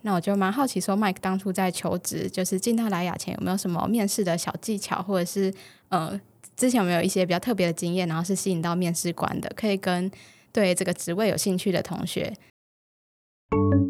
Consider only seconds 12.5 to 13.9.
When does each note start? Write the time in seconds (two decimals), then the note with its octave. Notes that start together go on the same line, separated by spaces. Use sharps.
13.52 G2 A4 C#6
13.72 C#4